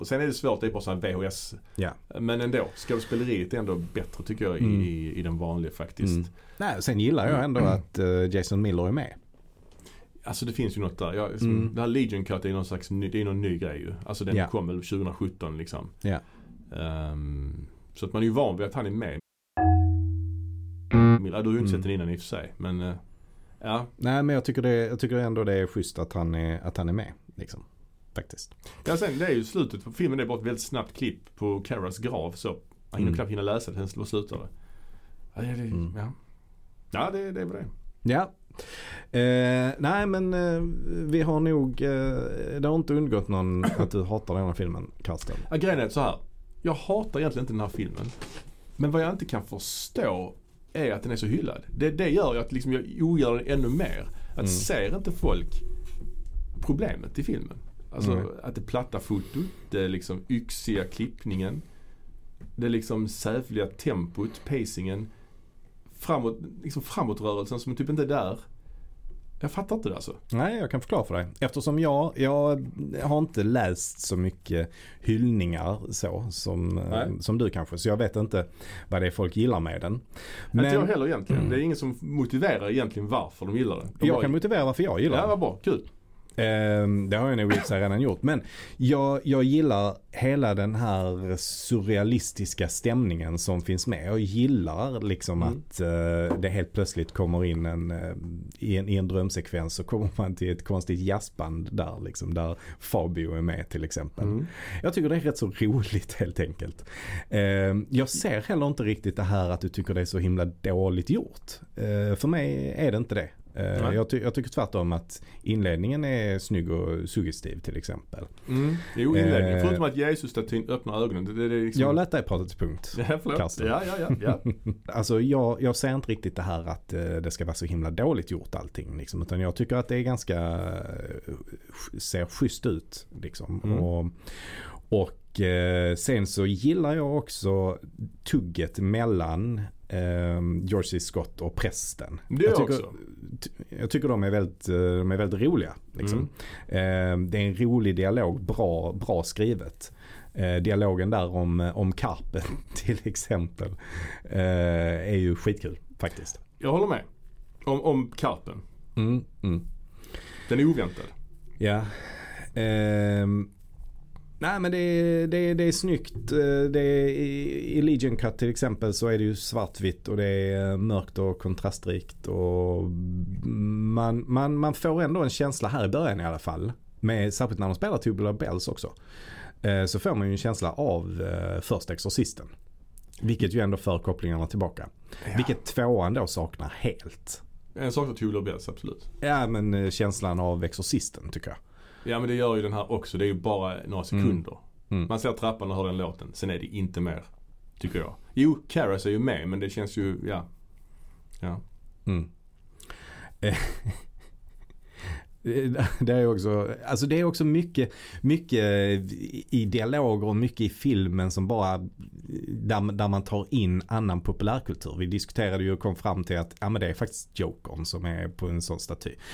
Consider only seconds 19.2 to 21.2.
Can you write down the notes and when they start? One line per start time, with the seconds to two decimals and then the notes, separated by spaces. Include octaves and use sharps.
19.57 F2
20.93 A#2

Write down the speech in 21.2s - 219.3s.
Du har ju inte Mm. sett den innan i och för sig. Men eh, ja. Nej, men jag tycker, det, jag tycker ändå det är schysst att han är, att han är med. Liksom. Faktiskt. ja. Sen det är ju slutet på filmen. Det är bara ett väldigt snabbt klipp på Caras grav så. Han hinner Mm. knappt hinna läsa det, sen slutar det. Ja, det, det, Mm. ja. ja det, det är väl det. Ja. Eh, nej men eh, vi har nog, eh, det har inte undgått någon att du hatar den här filmen Karsten. Ja, grejen är så här. Jag hatar egentligen inte den här filmen. Men vad jag inte kan förstå är att den är så hyllad. Det, det gör ju att liksom jag ogillar den ännu mer. Att Mm. ser inte folk problemet i filmen? Alltså Mm. att det platta fotot, det liksom yxiga klippningen. Det liksom sävliga tempot, pacingen. Framåt, liksom framåtrörelsen som typ inte är där. Jag fattar inte det alltså. Nej, jag kan förklara för dig. Eftersom jag, jag har inte läst så mycket hyllningar så som, eh, Nej. som du kanske. Så jag vet inte vad det är folk gillar med den. Inte jag heller egentligen. Det är ingen som motiverar egentligen varför de gillar den. De jag bara- kan motivera varför jag gillar Ja, den. vad bra. Kul. Ehm, det har jag nog i redan gjort. Men jag, jag gillar hela den här surrealistiska stämningen som finns med. Jag gillar liksom Mm. att eh, det helt plötsligt kommer in en, eh, i en, i en drömsekvens så kommer man till ett konstigt jazzband där liksom. Där Fabio är med till exempel. Mm. Jag tycker det är rätt så roligt helt enkelt. Ehm, jag ser heller inte riktigt det här att du tycker det är så himla dåligt gjort. Eh, för mig är det inte det. Nej. jag, ty- jag tycker tvärtom att inledningen är snygg och suggestiv till exempel. Mm. Jo, inledningen. Eh. Förutom att Jesus-statyn öppnar ögonen. Det, det, det liksom... Jag lät dig prata till punkt. Ja, förlåt. Ja, ja. ja. Alltså jag, jag ser inte riktigt det här att eh, det ska vara så himla dåligt gjort allting. Liksom, utan jag tycker att det är ganska, eh, ser schysst ut. Liksom. Mm. Och, och eh, sen så gillar jag också tugget mellan eh, George C. Scott och prästen. Det jag tycker, också. Jag tycker de är väldigt, eh, de är väldigt roliga. Liksom. Mm. Eh, det är en rolig dialog, bra, bra skrivet. Eh, dialogen där om, om Karpen till exempel eh, är ju skitkul faktiskt. Jag håller med. Om, om Karpen. Mm, mm. Den är oväntad. Ja. Nej men det är, det, är, det är snyggt. Eh, Det är, i, Legion Cut till exempel så är det ju svartvitt och det är mörkt och kontrastrikt. Och man, man, man får ändå en känsla här i början i alla fall. Med, särskilt när de spelar Tubular Bells också. Eh, så får man ju en känsla av eh, första Exorcisten. Vilket ju ändå för kopplingarna tillbaka. Vilket tvåan då saknar helt. En sak till Tubular Bells, absolut. Ja men känslan av Exorcisten tycker jag. Ja men det gör ju den här också. Det är ju bara några sekunder. Mm. Man ser trappan och hör den låten. Sen är det inte mer. Tycker jag. Jo, Karas är ju med men det känns ju, ja. Ja. Mm. Det är också, alltså det är också mycket, mycket i dialoger och mycket i filmen som bara, där, där man tar in annan populärkultur. Vi diskuterade ju och kom fram till att ja, men det är faktiskt Jokern som är på en sån staty.